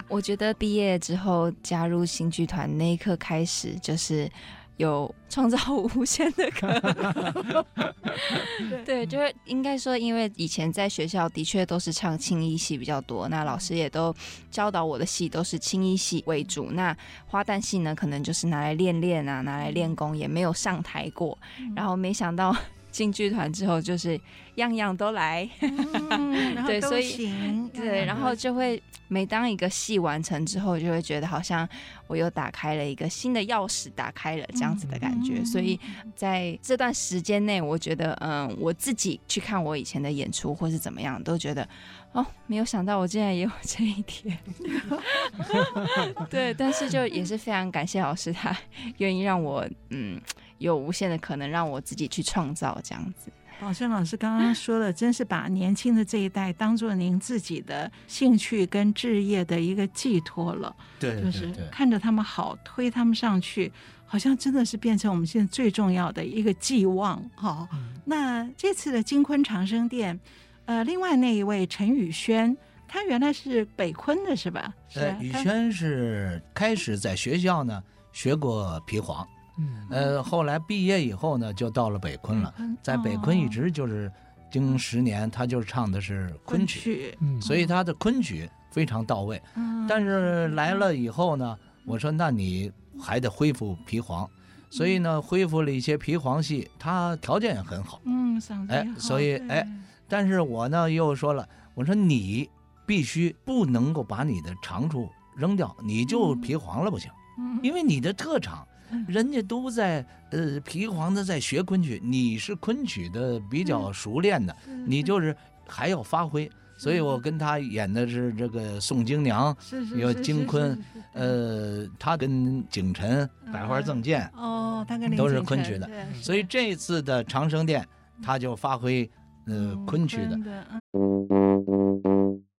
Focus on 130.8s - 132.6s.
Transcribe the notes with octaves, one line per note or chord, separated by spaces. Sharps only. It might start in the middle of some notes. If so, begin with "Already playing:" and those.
G2
G2
G2
G2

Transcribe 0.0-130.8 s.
我觉得毕业之后加入新剧团那一刻开始，就是。有创造无限的可能，对，就是应该说，因为以前在学校的确都是唱青衣戏比较多，那老师也都教导我的戏都是青衣戏为主，那花旦戏呢，可能就是拿来练练啊，拿来练功，也没有上台过，然后没想到。进剧团之后，就是样样都来，嗯、 对，所以对，然后就会每当一个戏完成之后，就会觉得好像我又打开了一个新的钥匙，打开了这样子的感觉。嗯、所以在这段时间内，我觉得，嗯，我自己去看我以前的演出或是怎么样，都觉得哦，没有想到我竟然也有这一天。对，但是就也是非常感谢老师，他愿意让我，嗯。有无限的可能让我自己去创造这样子。宝春老师刚刚说的，真是把年轻的这一代当做您自己的兴趣跟置业的一个寄托了。对，就是看着他们好，推他们上去，好像真的是变成我们现在最重要的一个寄望。哈，那这次的金昆长生殿，呃，另外那一位陈宇轩，他原来是北昆的是吧？呃，宇轩是开始在学校呢学过皮黄。呃，后来毕业以后呢，就到了北昆了，在北昆一直就是经十年，他就唱的是昆曲，嗯，所以他的昆曲非常到位。嗯但是来了以后呢，我说那你还得恢复皮黄，所以呢恢复了一些皮黄戏，他条件也很好。嗯，嗓子也哎好所以哎但是我呢又说了，我说你必须不能够把你的长处扔掉，你就皮黄了不行，嗯因为你的特长嗯，人家都在呃皮黄的在学昆曲，你是昆曲的比较熟练的，你就是还要发挥。所以我跟他演的是这个宋京娘，有京昆呃，他跟景晨、百花赠剑，哦，他跟林都是昆曲的。所以这次的长生殿，他就发挥呃嗯昆曲的。